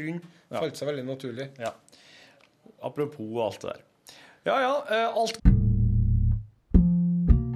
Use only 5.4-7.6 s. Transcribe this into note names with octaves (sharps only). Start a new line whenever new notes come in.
D#1 A2
F3
B2 A#3